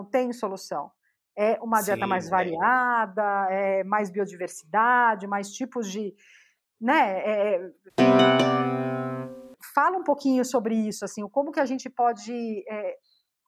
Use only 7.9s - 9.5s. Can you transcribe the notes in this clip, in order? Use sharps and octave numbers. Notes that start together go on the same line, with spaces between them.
C3 G3 B3
F#5
D5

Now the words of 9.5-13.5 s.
fala um pouquinho sobre isso, assim, como que a gente pode é,